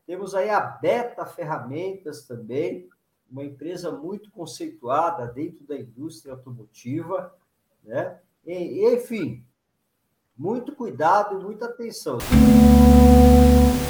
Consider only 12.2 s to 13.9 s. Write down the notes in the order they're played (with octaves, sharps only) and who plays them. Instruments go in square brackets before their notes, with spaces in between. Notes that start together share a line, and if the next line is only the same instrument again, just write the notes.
[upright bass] D2 C4 [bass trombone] B3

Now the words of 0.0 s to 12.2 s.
Temos aí a Beta Ferramentas também, uma empresa muito conceituada dentro da indústria automotiva, né? E, enfim, muito cuidado e muita atenção.